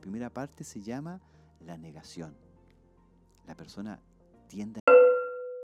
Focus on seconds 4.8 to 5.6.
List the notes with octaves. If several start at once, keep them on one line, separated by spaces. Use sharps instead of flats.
B4